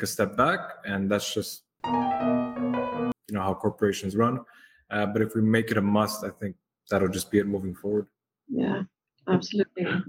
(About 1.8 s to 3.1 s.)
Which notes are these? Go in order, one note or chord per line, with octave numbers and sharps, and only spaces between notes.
B2 A#3 A#5
G#5
G5
E5
B2 A#3 D#5
B2 A#3 C#5
B4
B2 A#3